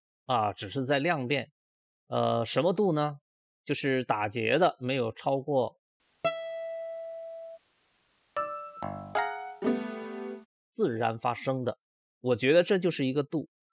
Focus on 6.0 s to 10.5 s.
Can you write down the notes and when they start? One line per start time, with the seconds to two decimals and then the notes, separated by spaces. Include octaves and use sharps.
6.25 E5
8.37 D5 E6
8.83 G1
9.15 G#4 F5 F#5 A#5
9.62 G3 A3 B3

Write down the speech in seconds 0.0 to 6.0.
啊，只是在量变。呃，什么度呢？就是打劫的没有超过